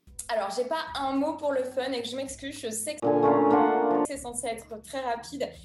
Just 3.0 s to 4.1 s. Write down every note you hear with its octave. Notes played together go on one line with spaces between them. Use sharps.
A#2 D3 G#5
A3 C#4 F4 A#4
A#3 D4 F4 F#5
F3 C#5